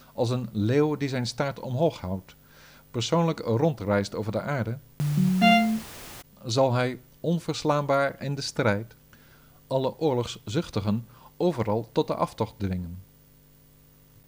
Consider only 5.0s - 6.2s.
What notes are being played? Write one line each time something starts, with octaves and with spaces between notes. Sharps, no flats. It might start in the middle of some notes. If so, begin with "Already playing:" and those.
Already playing: D3
F#3
A3 F5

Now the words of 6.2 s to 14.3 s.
zal hij onverslaanbaar in de strijd alle oorlogszuchtigen overal tot de aftocht dwingen.